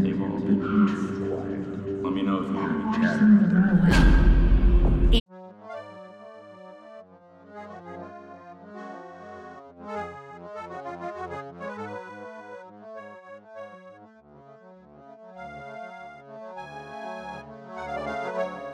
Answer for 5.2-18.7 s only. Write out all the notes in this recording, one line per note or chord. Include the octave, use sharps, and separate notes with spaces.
F#3
G#2
A3
F5
G#2 D5
F#3
G#2
A3
G#2
F#3
G#2
A3
F#2
F3
F#2
G#3
F#2 G#4
F3 F#4
F#2 G#4
G#3 F4
F#2
F3
F#2
G#3
F#2 F#4
F3
F#2
G#3
F2
C#3
F2
G#3
A4
F2 G#4
C#3
F2
G#3
F2 A4
C#3 F#4
F2 F4
G#3 F4
F2 F#4
C#3 G#4
F2
G#3 C#5
B4
G#2 A4
B4
F#3
G#2
A3
G#2
F#3
G#2
A3
G#2 C#5
F#3
G#2
A3
G#2 C#5
F#3
G#2
A3
D2
C#3
A3
F#3
D2
C#3
A3
F#3
D2 F5
C#3
A3
F#3
D2
C#3
A3
F#3
D2 G#5
C#3
A3
F#3
D2
C#3
A3
F#3
D2 F#5
F5
C#3 D5
A3 F5
F#3
B4
D2 C#5
C#3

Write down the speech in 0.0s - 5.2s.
They've all been too quiet. Let me know if you hear any Watch chatter. some of the runaway.